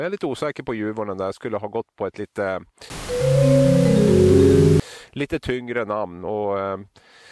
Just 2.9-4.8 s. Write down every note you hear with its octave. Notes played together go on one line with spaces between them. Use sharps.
B4
C#3 C5
C#5
C4
C#5
F3 C5
B4
G#3 A#4
G#4
F#2 F#4
F#4
C#4 G4
G#4
D#3 G#4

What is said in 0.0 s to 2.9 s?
Men jag är lite osäker på Juvonen där. Jag skulle ha gått på ett lite,